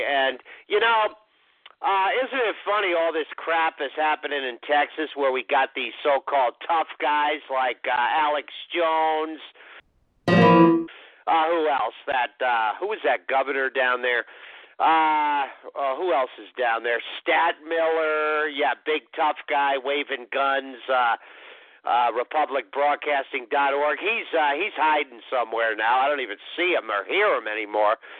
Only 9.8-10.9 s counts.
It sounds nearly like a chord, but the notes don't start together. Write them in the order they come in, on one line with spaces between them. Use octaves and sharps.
F3 G3 A#3 E3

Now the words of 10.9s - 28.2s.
uh who else? That uh who was that governor down there? Uh, uh who else is down there? Stat Miller, yeah, big tough guy waving guns, uh uh, republicbroadcasting.org. He's uh, he's hiding somewhere now. I don't even see him or hear him anymore.